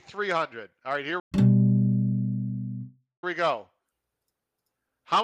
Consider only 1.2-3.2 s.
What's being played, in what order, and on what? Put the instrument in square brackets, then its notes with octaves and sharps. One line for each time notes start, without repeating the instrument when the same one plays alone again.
[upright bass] B2 G3